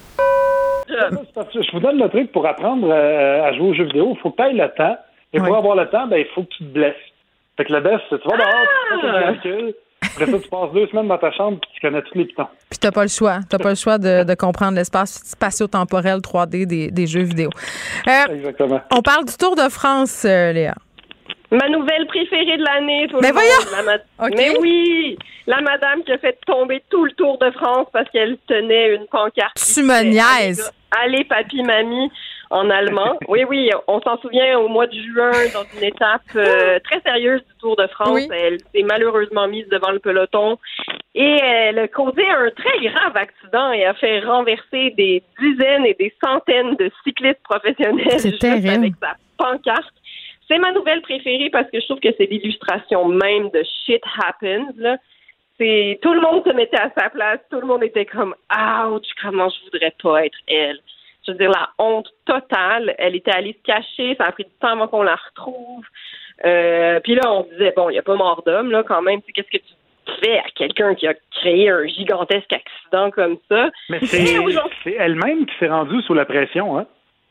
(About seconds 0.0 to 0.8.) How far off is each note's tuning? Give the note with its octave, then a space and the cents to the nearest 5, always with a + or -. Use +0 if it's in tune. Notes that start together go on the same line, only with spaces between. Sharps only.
C#5 -25 B5 +0